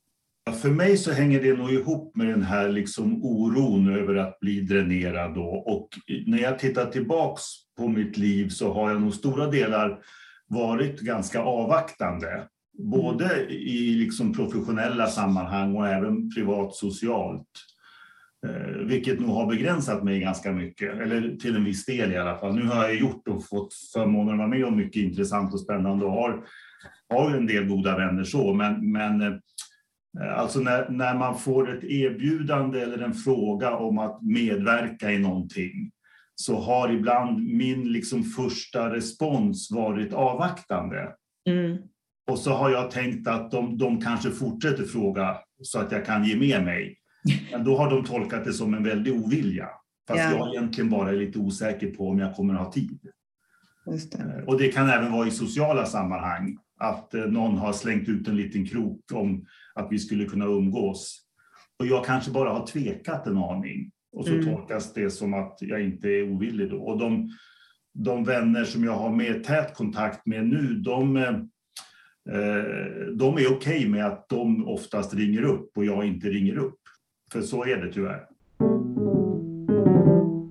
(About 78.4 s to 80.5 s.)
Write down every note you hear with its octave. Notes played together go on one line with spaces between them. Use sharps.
B2 G3 A3
A2 G#3
G3
F#3 G#3
E3
A2 G#3
G3
F#3
F3 G3
E3 F3 G3